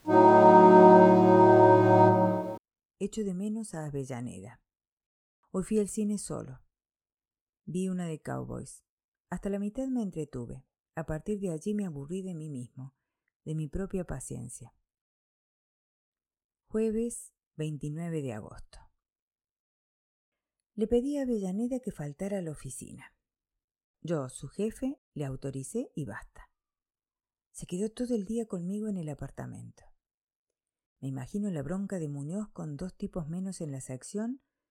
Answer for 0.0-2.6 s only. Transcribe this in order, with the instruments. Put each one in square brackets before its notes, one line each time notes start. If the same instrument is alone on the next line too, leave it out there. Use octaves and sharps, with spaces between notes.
[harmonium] A2 F#3 D#4